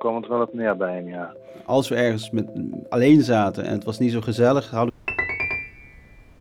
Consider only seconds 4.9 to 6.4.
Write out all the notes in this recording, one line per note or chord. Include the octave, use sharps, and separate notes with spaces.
E7
B6
C#7
D7
D7